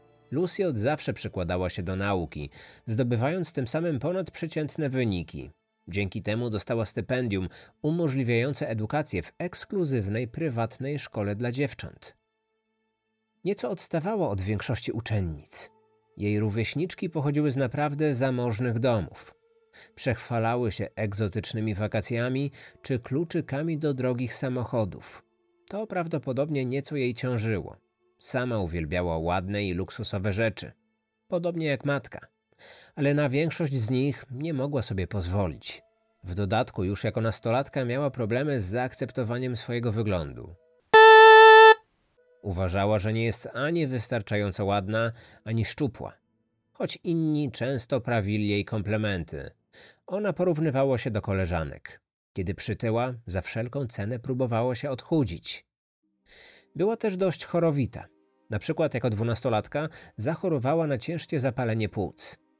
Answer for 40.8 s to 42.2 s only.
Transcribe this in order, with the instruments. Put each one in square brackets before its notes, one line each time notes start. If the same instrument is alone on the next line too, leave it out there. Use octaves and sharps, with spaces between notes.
[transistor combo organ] A4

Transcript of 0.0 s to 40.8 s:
Lucy od zawsze przykładała się do nauki, zdobywając tym samym ponadprzeciętne wyniki. Dzięki temu dostała stypendium umożliwiające edukację w ekskluzywnej, prywatnej szkole dla dziewcząt. Nieco odstawała od większości uczennic. Jej rówieśniczki pochodziły z naprawdę zamożnych domów. Przechwalały się egzotycznymi wakacjami czy kluczykami do drogich samochodów. To prawdopodobnie nieco jej ciążyło. Sama uwielbiała ładne i luksusowe rzeczy, podobnie jak matka, ale na większość z nich nie mogła sobie pozwolić. W dodatku, już jako nastolatka miała problemy z zaakceptowaniem swojego wyglądu.